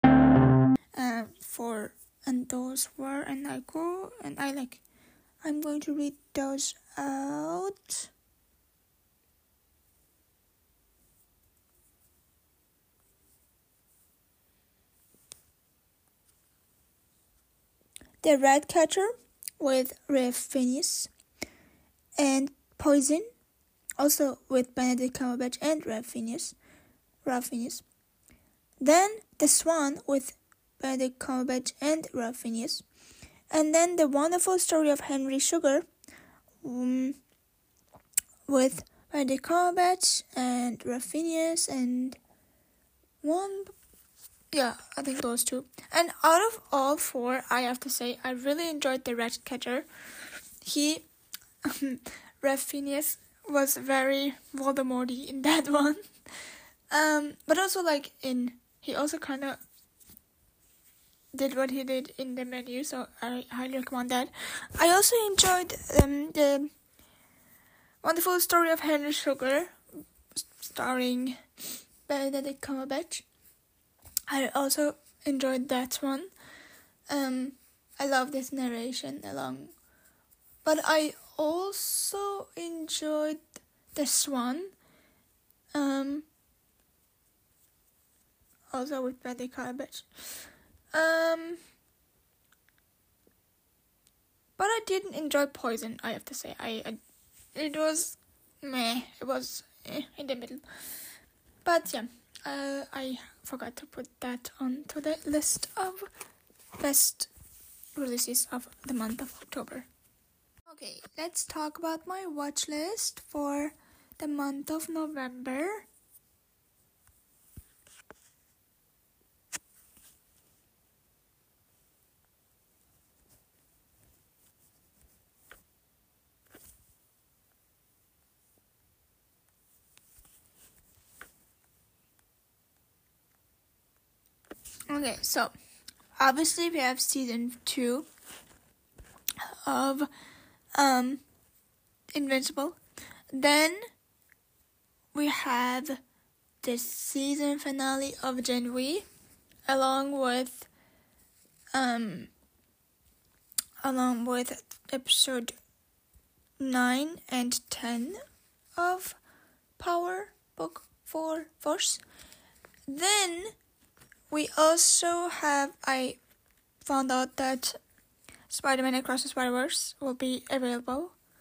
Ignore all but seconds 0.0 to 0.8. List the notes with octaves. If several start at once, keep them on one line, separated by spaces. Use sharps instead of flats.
D2 C4
C3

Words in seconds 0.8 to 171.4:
uh, for and those were and I go and I like I'm going to read those out. The Rat Catcher with Ralph Fiennes and Poison, also with Benedict Cumberbatch and Ralph Fiennes. Ralph Fiennes. Then The Swan with Benedict Cumberbatch and Ralph Fiennes. And then the wonderful story of Henry Sugar um, with Benedict Cumberbatch and Ralph Fiennes and one yeah, I think those two. And out of all four, I have to say I really enjoyed the Ratcatcher. He um, Ralph Fiennes was very Voldemorty in that one. Um, but also like in he also kind of did what he did in the menu, so I highly recommend that. I also enjoyed um, the wonderful story of Henry Sugar, starring Benedict Cumberbatch. I also enjoyed that one. Um, I love this narration along, but I also enjoyed this one. Um, also with Benedict Cumberbatch. Um, but I didn't enjoy Poison. I have to say, I, I it was meh. It was eh, in the middle. But yeah, uh, I forgot to put that onto the list of best releases of the month of October. Okay, let's talk about my watch list for the month of November. Okay, so obviously we have season two of um Invincible. Then we have the season finale of Gen V along with um along with episode 9 and 10 of Power Book 4 Force. Then we also have I found out that Spider-Man Across the Spider-Verse will be available